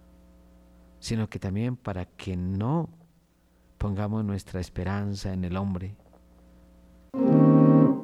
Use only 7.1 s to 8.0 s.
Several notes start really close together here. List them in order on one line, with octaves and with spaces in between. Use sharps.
C4 A#3 G3 D#3 C#4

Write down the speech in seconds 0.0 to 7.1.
sino que también para que no pongamos nuestra esperanza en el hombre.